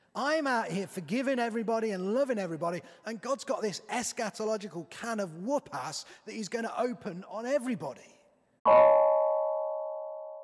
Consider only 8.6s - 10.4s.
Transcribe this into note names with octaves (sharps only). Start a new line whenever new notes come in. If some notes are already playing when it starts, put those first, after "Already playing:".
C#5 D#5 G#5 A5 B5 C#6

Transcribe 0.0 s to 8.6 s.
I'm out here forgiving everybody and loving everybody, and God's got this eschatological can of whoop ass that He's going to open on everybody.